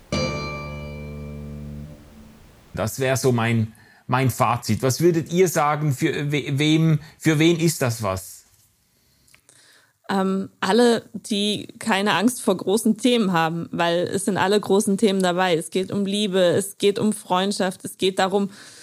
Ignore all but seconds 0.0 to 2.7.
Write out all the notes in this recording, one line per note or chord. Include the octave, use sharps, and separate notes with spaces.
D2 C3 D5